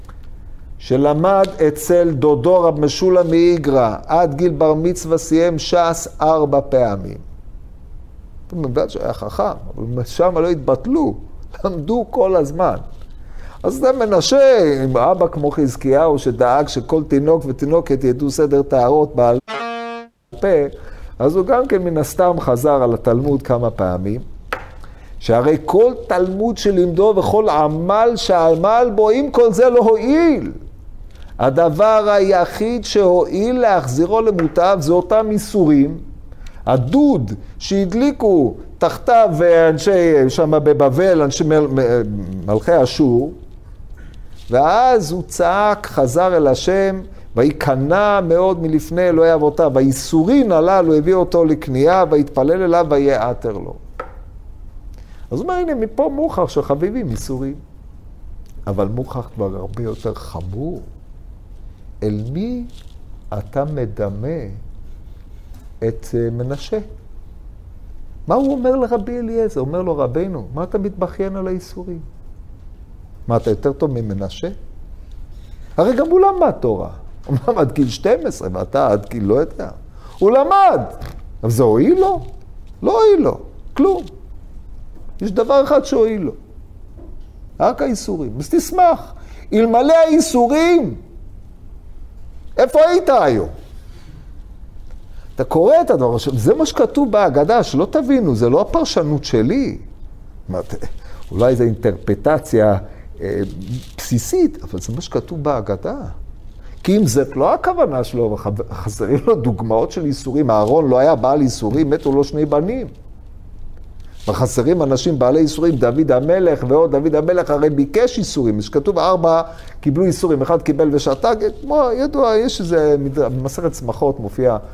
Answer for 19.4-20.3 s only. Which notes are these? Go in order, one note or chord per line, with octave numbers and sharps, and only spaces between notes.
A3
C#3
A#3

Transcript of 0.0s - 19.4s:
שלמד אצל דודו רב משולם מאיגרא, עד גיל בר מצווה סיים ש"ס ארבע פעמים. בגלל שהיה חכם, אבל שם לא התבטלו, למדו כל הזמן. אז זה מנשה, עם אבא כמו חזקיהו, שדאג שכל תינוק ותינוקת ידעו סדר טהרות בעל